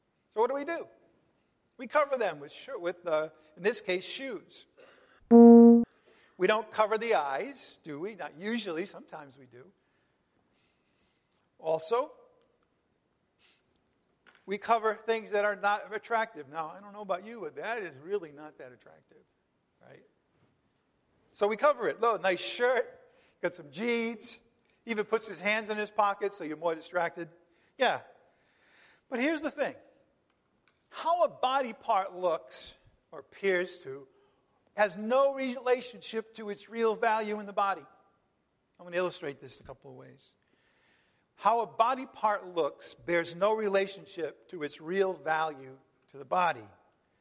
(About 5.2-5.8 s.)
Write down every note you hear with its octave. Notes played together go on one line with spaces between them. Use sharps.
A#3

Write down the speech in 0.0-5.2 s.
So what do we do? We cover them with, with uh, in this case, shoes.